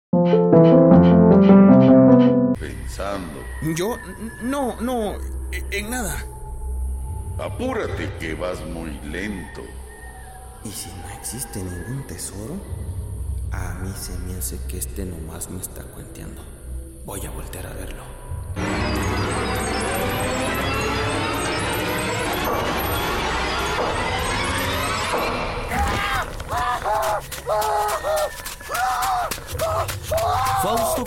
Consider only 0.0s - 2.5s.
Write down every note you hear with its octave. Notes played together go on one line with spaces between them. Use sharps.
F3
A4
E3
C4
F2
A3
G3
G3
C3
C3
B3
B3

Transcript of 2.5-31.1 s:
pensando? Yo, no, no, e- en nada. Apúrate que vas muy lento. ¿Y si no existe ningún tesoro? A mí se me hace que este nomás me está cuenteando. Voy a voltear a verlo. Fausto